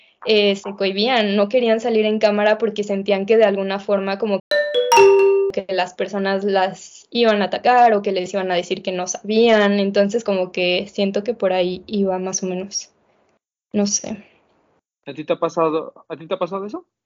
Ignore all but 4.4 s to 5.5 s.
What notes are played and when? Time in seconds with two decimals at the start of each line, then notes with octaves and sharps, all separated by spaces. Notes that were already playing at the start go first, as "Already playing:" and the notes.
4.51 D5
4.74 B4
4.92 A#5
4.97 G4 A5
5.19 G4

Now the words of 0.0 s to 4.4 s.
eh, se cohibían, no querían salir en cámara porque sentían que de alguna forma como